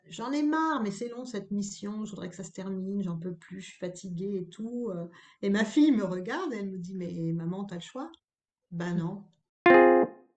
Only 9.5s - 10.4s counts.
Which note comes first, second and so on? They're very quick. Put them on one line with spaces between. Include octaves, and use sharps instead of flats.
F4 C4 G#4